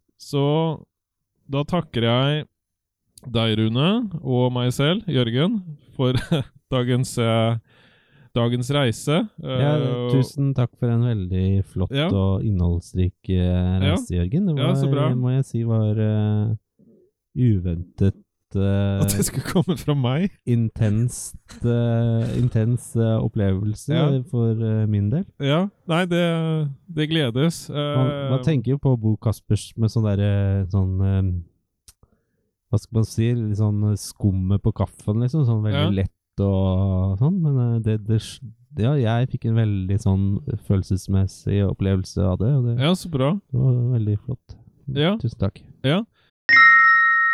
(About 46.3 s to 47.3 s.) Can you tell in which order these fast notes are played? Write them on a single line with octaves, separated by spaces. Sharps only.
A#6 C7 E6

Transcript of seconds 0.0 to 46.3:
Så da takker jeg deg, Rune, og meg selv, Jørgen, for dagens, eh, dagens reise. Ja, Eh, tusen takk for en veldig flott Ja. og innholdsrik reise, reise, Jørgen. Det Ja, var, så bra. må jeg si, var uh, uventet eh, At det skulle komme fra meg. intenst uh, intens uh, opplevelse Ja. for min del. Ja. Nei, det, det gledes. Man, man tenker jo på Bo Kaspers med sånn derre sånn Hva skal man si? Litt sånn skummet på kaffen, liksom. Sånn veldig Ja. lett og sånn. Men det, det Ja, jeg fikk en veldig sånn følelsesmessig opplevelse av det, det, Ja, så bra. det var veldig flott. Ja. Tusen takk. Ja.